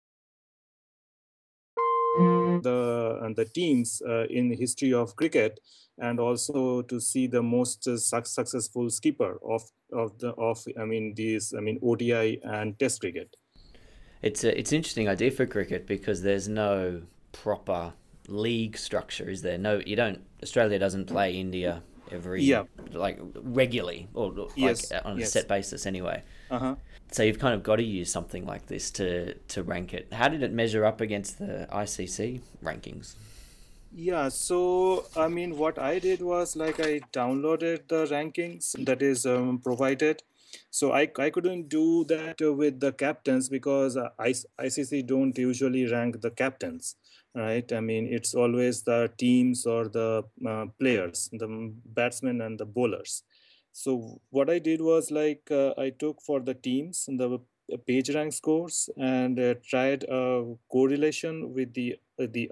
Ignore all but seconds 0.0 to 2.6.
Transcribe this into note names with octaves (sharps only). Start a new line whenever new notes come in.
A#4 C6
F3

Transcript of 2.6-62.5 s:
the uh, the teams uh, in the history of cricket and also to see the most uh, suc successful skipper of of the of i mean these i mean odi and test cricket It's a, it's an interesting idea for cricket because there's no proper league structure, is there? No, you don't. Australia doesn't play India every Yeah. like regularly or like Yes, on a yes. set basis anyway. Uh-huh. So you've kind of got to use something like this to to rank it. How did it measure up against the ICC rankings? Yeah, so I mean, what I did was like I downloaded the rankings that is um, provided. So I, I couldn't do that with the captains because uh, ICC don't usually rank the captains, right? I mean, it's always the teams or the uh, players, the batsmen and the bowlers. So what I did was like uh, I took for the teams and the page rank scores and uh, tried a correlation with the uh, the